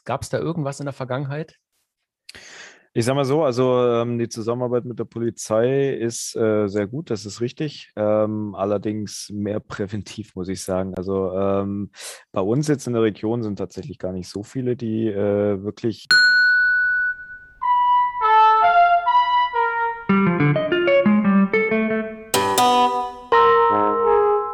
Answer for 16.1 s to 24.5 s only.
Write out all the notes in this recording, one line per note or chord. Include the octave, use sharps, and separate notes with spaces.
F#6
B5
A4
F5
B5
A#4
G3
F3
D3
D#5
F4
C#5
G#3
G3
A4
A3
A3
G2
B3
A#4 A#5 C6 E6
G#2
G#4